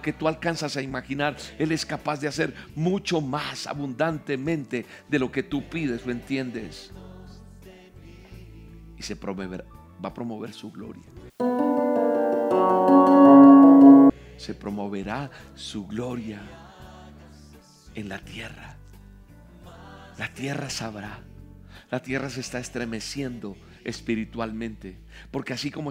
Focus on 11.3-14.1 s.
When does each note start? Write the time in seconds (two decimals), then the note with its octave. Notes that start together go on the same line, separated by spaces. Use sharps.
11.40 B3
11.59 D4
11.77 D4
11.96 A#3
12.15 G4
12.32 G4
12.51 F#3
12.69 F#3
12.88 C#4
13.07 C#4
13.25 C#3
13.43 C#3
13.63 E3
13.81 C#3